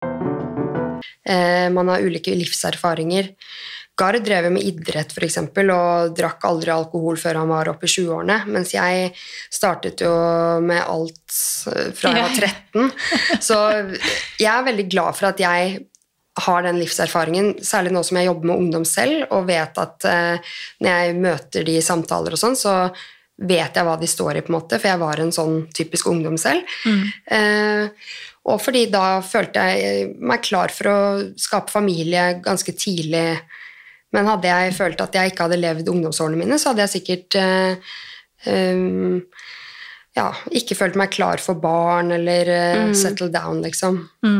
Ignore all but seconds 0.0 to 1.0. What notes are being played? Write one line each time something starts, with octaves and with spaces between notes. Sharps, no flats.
E2 C5
D3 F#3
E2
D3 F#3
E2 B4